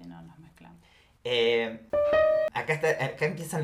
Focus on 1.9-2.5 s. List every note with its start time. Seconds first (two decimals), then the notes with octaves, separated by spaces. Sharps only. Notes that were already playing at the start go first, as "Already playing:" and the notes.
1.93 D5
2.13 D#5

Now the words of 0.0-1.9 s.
no los mezclamos. Eh,